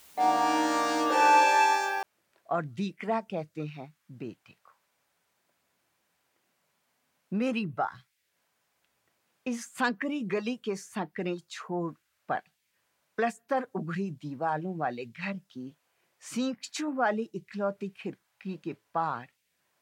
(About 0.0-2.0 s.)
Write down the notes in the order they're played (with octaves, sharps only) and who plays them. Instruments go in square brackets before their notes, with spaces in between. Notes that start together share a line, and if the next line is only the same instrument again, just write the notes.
[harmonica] D#3 A#3 [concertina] D4 D#4 D5 [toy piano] F#5
[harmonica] G4 G#5 [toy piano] C5 [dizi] A5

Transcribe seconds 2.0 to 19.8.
और दीकरा कहते हैं बेटे को। मेरी बा इस संकरी गली के संकरे छोर पर प्लस्तर उघड़ी दीवालों वाले घर की सींचों वाली इकलौती खिड़की के पार